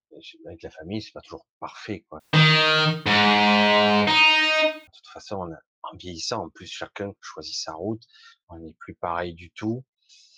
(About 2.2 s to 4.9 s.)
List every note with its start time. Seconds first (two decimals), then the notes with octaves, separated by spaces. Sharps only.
2.34 D#3
3.06 G#2
4.08 D#4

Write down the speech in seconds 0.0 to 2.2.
avec la famille, c'est pas toujours parfait, quoi.